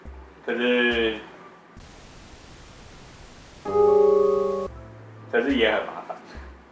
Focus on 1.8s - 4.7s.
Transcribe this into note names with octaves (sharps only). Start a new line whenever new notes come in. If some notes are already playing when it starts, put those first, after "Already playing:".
G2 G#4
C#5